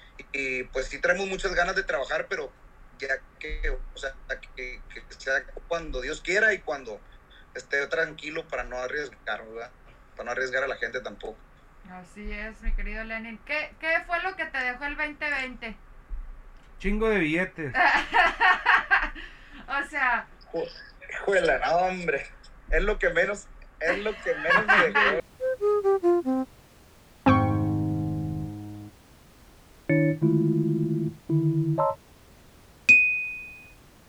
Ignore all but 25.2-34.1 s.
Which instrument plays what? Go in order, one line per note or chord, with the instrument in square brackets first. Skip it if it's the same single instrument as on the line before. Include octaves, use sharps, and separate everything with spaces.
[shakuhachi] C5
G#4
G4
F4
C4
[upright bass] F1 D#3 [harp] G#2 [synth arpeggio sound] C4 G5 C#6
[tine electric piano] D#3 D4 E4 C#5 A6 C#7
D3 D#3 G#3 A3 E4 F4
D3 D#3 E4
C#5 D#5 A5 A#5 C6 E6
[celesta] D#7